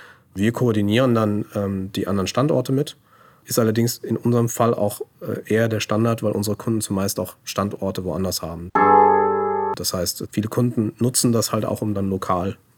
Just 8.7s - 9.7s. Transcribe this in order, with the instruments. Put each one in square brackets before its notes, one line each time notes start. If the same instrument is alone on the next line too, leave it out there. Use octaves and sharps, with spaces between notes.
[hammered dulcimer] G2 G#4 A4